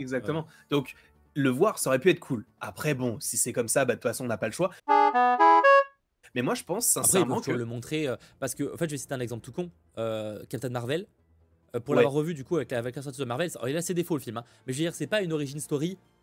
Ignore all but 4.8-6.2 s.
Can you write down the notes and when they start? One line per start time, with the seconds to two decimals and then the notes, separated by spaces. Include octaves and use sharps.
4.88 D4 G#4
5.14 B3
5.39 E4 G#4
5.64 C#5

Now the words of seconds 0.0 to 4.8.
Exactement. Donc, le voir, ça aurait pu être cool. Après, bon, si c'est comme ça, bah, de toute façon, on n'a pas le choix.